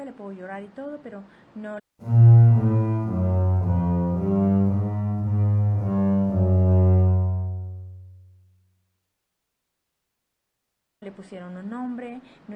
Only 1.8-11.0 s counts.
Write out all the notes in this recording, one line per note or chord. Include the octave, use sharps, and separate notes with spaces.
A#2
A2
F#2
F2
G2
G#2
G#2
G2
F#2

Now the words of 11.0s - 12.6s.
le pusieron un nombre, no